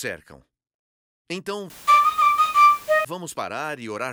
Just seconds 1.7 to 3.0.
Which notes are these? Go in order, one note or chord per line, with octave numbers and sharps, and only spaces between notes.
D6
D#6
D#6
D6
D#6
D6
D#5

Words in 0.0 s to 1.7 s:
cercam. Então